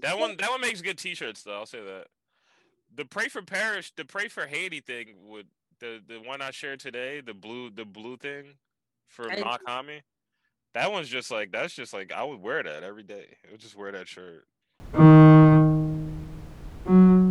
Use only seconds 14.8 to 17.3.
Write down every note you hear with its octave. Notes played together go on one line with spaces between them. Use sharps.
D#3
F#3